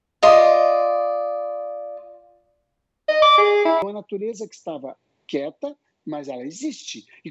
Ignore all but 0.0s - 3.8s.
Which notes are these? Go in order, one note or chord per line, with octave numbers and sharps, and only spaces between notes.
F4 D5 D#5 C6
D#5
D6
G#4
E4